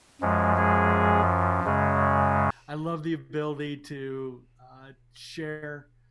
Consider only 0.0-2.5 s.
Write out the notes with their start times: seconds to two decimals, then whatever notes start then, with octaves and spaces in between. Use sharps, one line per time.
0.21 F#2 F3 G#3
0.57 G#3 G#4
1.64 F#2 C#3 G#3